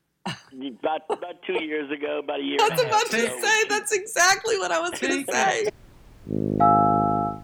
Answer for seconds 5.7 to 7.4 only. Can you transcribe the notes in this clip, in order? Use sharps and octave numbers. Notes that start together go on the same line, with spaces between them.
G#1
F5 G#5 E6